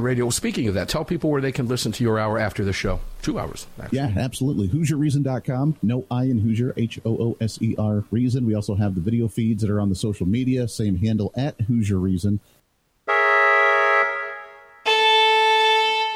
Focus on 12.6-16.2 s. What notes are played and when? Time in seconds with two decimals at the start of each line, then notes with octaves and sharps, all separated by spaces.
13.08 G#4 A#4 C#5 E5
14.86 A4